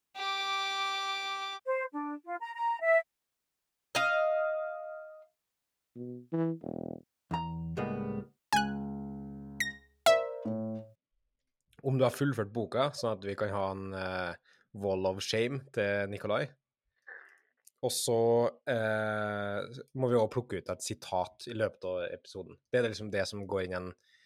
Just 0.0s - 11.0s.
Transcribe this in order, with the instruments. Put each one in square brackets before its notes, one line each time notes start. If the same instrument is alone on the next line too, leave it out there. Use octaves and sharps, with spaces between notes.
[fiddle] G4 D6
[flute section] C5
D4
F4
A#5
A#5
E5
[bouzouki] D#5 F5
[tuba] B2
E3
E1
[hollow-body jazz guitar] E2 A#5
C#2 A2 G3 G#3 A#3 B3
[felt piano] C#2 [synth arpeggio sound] G#5 F#6
[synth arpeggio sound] A#6
[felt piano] A#4 C5 D5 [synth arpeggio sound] E5
[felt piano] A2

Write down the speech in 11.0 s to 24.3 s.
Om du har fullført boka, sånn at vi kan ha en uh, wall of shame til Nikolai. Og så eh, må vi også plukke ut et sitat i løpet av episoden. Det er liksom det som går inn i en,